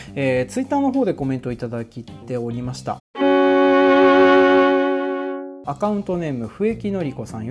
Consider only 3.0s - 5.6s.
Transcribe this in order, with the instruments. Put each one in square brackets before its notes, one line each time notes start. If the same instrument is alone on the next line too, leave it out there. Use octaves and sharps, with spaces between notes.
[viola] C#4 F#4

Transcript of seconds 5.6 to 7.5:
アカウントネーム笛木のりこさん。